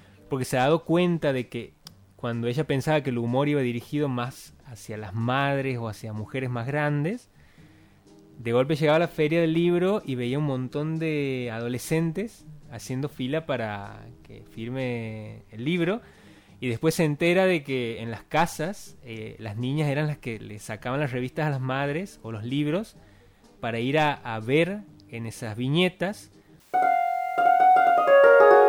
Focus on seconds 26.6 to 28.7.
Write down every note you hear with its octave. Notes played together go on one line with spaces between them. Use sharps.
F#5
F5
F5
F#5
F#5
F5
F5
D#5
C#5
A#4
G#4
F#4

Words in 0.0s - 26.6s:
porque se ha dado cuenta de que cuando ella pensaba que el humor iba dirigido más hacia las madres o hacia mujeres más grandes, de golpe llegaba a la feria del libro y veía un montón de adolescentes haciendo fila para que firme el libro y después se entera de que en las casas eh, las niñas eran las que le sacaban las revistas a las madres o los libros para ir a, a ver en esas viñetas